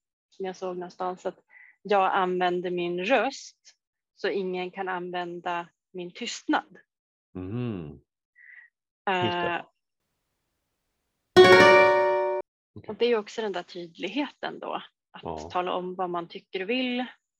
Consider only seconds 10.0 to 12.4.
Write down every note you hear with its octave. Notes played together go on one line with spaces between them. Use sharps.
F#4
C#5
A#4
D5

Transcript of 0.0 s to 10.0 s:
som jag såg någonstans att jag använder min röst så ingen kan använda min tystnad. Eh, det.